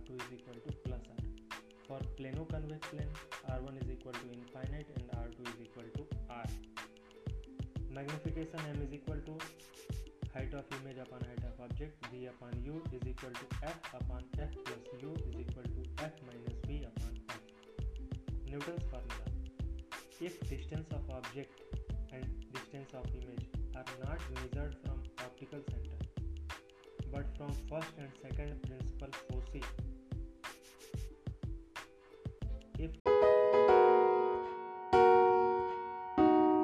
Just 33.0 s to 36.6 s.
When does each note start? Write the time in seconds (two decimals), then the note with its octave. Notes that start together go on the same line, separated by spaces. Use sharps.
33.06 G#4 B4
33.22 B4 D#5
33.53 G#4 B4
33.68 F#4 A#4
34.93 F#4 A#4
36.18 D#4 F#4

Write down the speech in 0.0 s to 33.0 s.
two is equal to plus r for plano convex lens r one is equal to infinite and r two is equal to r magnification m is equal to height of image upon height of object, v upon u is equal to f upon f plus u is equal to f minus v upon f. Newton's formula. If distance of object and distance of image are not measured from optical center but from first and second principle forces, if